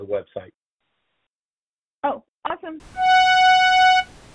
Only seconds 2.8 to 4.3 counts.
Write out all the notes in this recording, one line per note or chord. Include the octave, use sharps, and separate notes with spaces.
F#5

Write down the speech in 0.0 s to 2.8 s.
the website. Oh, awesome.